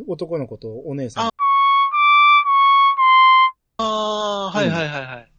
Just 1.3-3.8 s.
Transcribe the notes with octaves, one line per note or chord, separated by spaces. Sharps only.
C#6
D6
C#6
C6